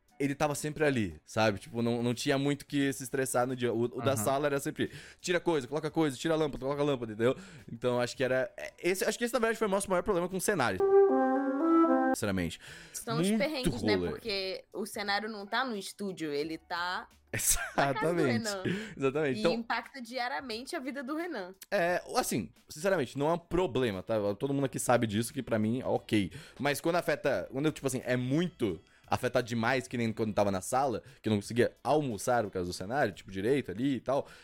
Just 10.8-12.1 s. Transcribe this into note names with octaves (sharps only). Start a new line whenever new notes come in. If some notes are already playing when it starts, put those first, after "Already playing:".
Already playing: G4
C4
C#4
E4
C4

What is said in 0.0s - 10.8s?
ele tava sempre ali, sabe? Tipo, não, não tinha muito que se estressar no dia. O, o da Aham. sala era sempre tira coisa, coloca coisa, tira a lâmpada, coloca a lâmpada, entendeu? Então acho que era. é, Esse, acho que esse, na verdade, foi o nosso maior problema com o cenário,